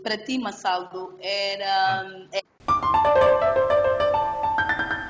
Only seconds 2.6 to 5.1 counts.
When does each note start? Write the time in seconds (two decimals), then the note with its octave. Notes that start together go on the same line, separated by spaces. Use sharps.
2.68 D6
2.83 C6
2.94 A5
3.05 D5
3.15 C5
3.21 D5
3.26 C5
3.42 E5
3.56 C5
3.70 D5
3.84 C5
4.00 D5
4.14 A5
4.43 A5
4.58 G6
4.69 A6
4.79 G6
4.91 G6